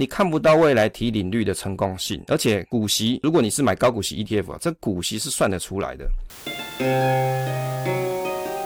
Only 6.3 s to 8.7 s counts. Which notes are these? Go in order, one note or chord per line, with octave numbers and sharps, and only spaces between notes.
F5
A5
C3
G#5
D#5
F#3
D#5
G4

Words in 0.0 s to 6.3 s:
你看不到未来提领率的成功性，而且股息，如果你是买高股息 ETF 啊，这股息是算得出来的。